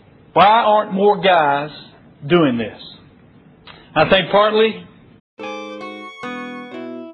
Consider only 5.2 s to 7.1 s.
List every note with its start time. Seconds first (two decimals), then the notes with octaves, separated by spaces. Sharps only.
5.39 G#2 A4 C5 G#5 D6
5.81 F#4 C#6
6.23 E1 B3
6.71 B2 E4 C5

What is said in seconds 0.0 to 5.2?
Why aren't more guys doing this? I think partly